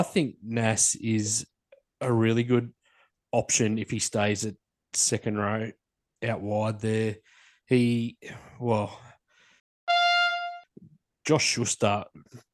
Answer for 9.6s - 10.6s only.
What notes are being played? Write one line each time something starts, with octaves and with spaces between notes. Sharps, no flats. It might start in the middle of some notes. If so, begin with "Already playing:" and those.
F5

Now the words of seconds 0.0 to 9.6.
think Nas is a really good option if he stays at second row out wide there. He, well,